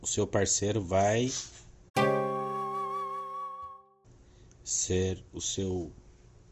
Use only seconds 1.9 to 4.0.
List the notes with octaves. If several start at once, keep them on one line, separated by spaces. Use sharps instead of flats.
C#3 G#3 G4 C5 C#5 C#6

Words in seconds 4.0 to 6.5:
ser o seu